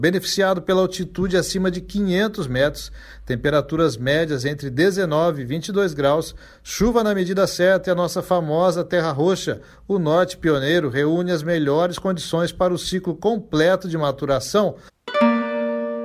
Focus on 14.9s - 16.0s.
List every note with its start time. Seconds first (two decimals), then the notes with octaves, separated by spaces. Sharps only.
15.08 B4
15.14 D5
15.21 A#3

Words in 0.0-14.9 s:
Beneficiado pela altitude acima de 500 metros, temperaturas médias entre 19 e 22 graus, chuva na medida certa e a nossa famosa Terra Roxa, o Norte Pioneiro, reúne as melhores condições para o ciclo completo de maturação